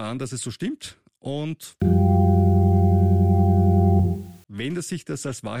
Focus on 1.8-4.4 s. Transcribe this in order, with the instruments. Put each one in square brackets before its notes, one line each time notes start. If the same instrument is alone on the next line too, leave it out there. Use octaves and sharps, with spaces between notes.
[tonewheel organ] F#2 F3 G3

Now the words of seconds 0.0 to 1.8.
an, dass es so stimmt. Und